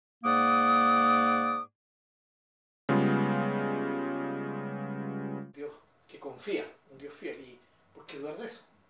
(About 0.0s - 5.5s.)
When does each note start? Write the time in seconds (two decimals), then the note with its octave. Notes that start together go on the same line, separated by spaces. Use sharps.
0.24 G#2 A#3 D5 F#5 D6 D#6
2.89 C#3 G3 G#3 B3 F4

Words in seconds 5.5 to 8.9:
Dios que confía, un Dios fiel. ¿Y por qué dudar de eso?